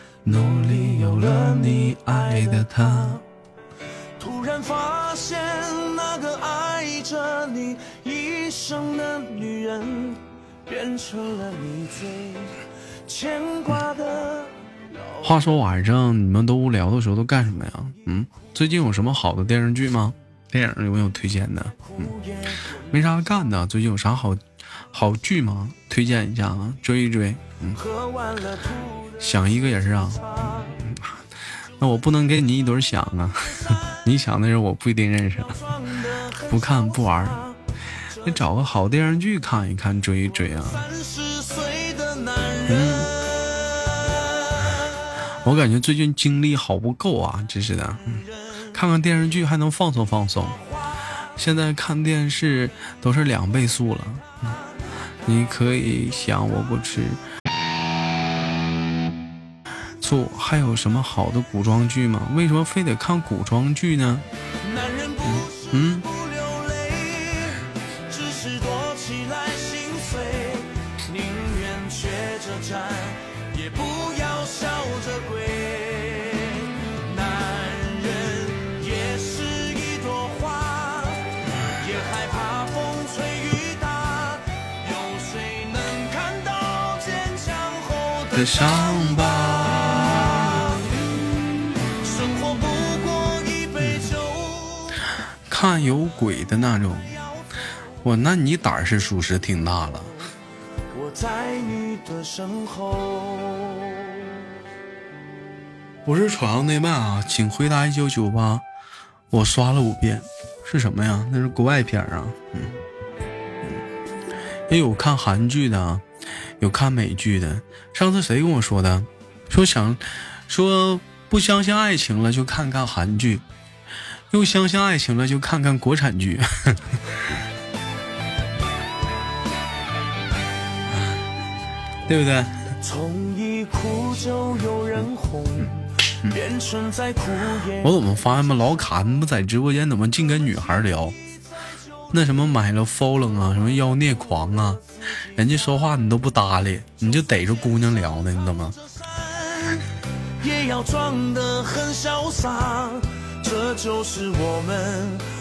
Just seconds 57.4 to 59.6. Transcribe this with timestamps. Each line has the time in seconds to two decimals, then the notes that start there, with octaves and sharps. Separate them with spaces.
57.46 E2 A#5